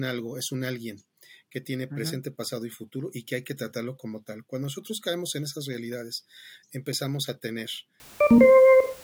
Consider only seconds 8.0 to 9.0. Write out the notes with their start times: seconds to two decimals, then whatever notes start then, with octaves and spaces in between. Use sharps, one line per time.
8.20 D5
8.31 A#3
8.41 C5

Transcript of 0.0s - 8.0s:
algo, es un alguien que tiene presente, pasado y futuro y que hay que tratarlo como tal. Cuando nosotros caemos en esas realidades, empezamos a tener